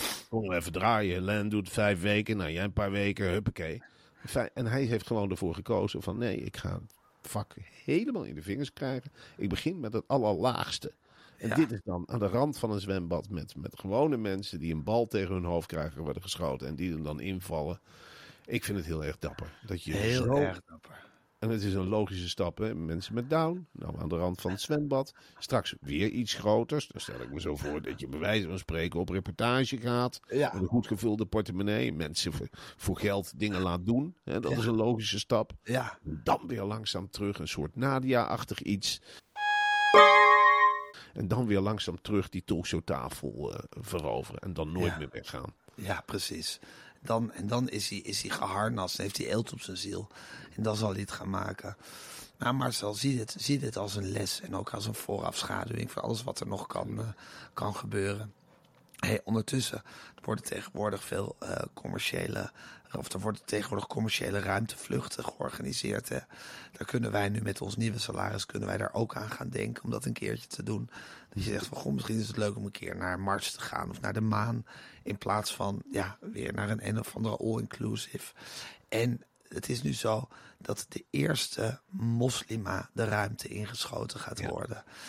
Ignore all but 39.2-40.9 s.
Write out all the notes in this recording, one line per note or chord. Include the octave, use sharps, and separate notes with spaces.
G#5
G#4 D5 C6 C#6 D#6 A#6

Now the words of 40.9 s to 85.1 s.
En dan weer langzaam terug die talkshowtafel eh veroveren. En dan nooit Ja. meer weggaan. Ja, precies. Dan, en dan is hij, is hij geharnast heeft hij eelt op zijn ziel. En dan zal hij het gaan maken. Nou, Marcel, zie dit, zie dit als een les en ook als een voorafschaduwing van alles wat er nog kan, eh, kan gebeuren. Hey, ondertussen worden tegenwoordig veel eh, commerciële, of er worden tegenwoordig commerciële ruimtevluchten georganiseerd. Hè. Daar kunnen wij nu met ons nieuwe salaris kunnen wij daar ook aan gaan denken om dat een keertje te doen. Dat je zegt van goh, misschien is het leuk om een keer naar Mars te gaan of naar de maan. In plaats van ja, weer naar een een of andere all-inclusive. En het is nu zo dat de eerste moslima de ruimte ingeschoten gaat worden.